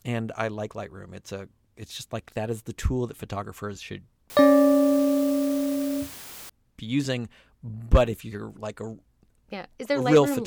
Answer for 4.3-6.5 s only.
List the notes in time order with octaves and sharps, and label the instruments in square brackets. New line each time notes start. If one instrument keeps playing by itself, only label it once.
[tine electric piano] C#4 D5